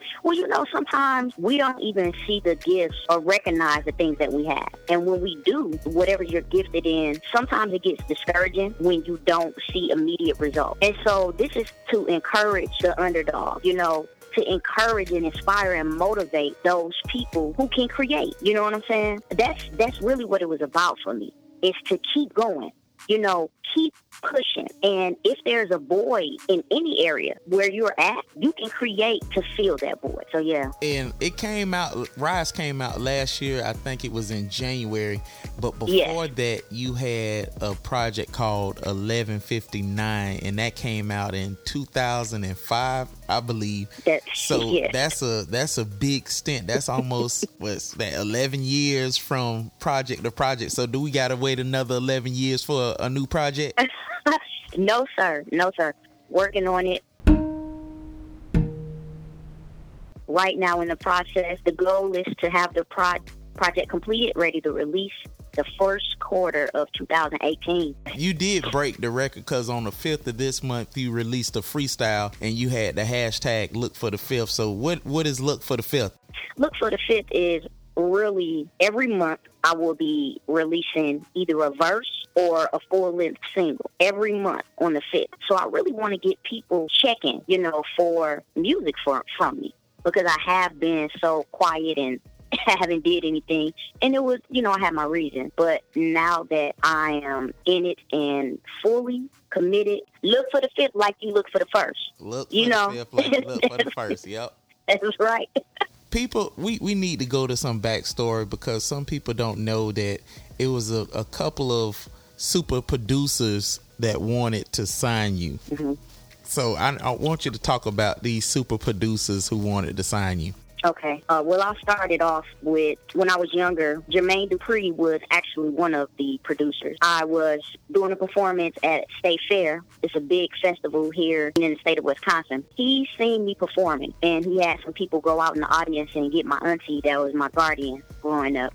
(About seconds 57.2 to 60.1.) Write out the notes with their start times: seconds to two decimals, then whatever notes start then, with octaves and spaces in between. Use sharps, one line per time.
57.27 D#4
58.54 D#3